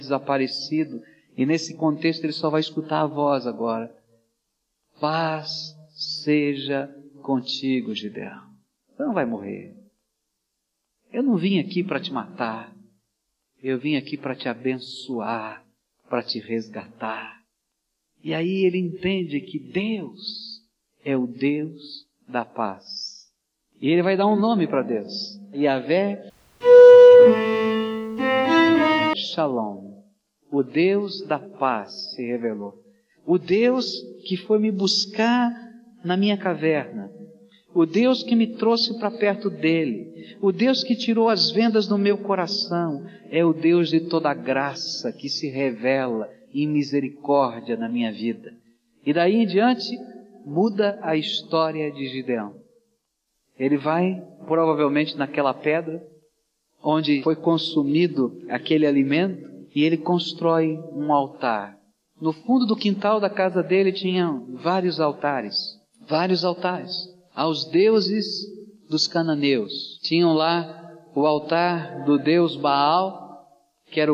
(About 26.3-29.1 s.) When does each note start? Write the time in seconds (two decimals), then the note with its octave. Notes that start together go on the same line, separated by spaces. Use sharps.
26.64 B4
27.23 A3
28.18 C4
28.48 E4
28.78 D#4